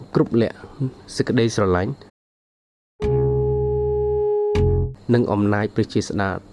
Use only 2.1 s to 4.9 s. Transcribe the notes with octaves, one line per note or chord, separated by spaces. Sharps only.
C#2 C3 G#4
F1 C#2